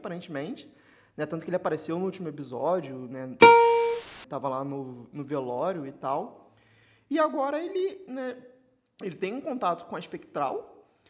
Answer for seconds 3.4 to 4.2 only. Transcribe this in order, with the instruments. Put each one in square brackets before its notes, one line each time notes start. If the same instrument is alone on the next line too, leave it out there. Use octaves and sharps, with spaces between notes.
[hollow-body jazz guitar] A#4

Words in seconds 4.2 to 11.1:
Tava lá no, no velório e tal. E agora ele, né, ele tem um contato com a espectral